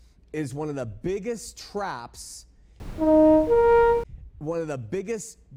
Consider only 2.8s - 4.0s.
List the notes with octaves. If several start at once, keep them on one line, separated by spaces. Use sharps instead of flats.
D#4
A#4